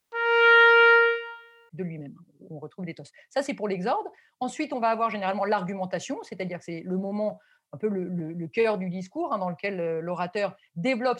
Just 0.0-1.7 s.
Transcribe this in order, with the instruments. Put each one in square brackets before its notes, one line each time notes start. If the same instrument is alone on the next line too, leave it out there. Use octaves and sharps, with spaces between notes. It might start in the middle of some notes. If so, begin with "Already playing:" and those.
[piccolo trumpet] A#4